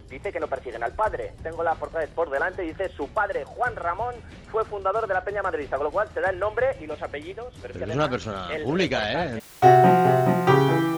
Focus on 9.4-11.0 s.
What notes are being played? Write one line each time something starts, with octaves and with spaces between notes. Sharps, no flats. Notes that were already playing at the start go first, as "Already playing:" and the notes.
C3 F#4
F3
C3
F3
C#3 G4
E3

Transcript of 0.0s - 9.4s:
Dice que no persiguen al padre. Tengo la portada de Sport delante y dice su padre, Juan Ramón, fue fundador de la Peña Madridista, con lo cual te da el nombre y los apellidos. Pero, Pero que es una persona pública, ¿eh?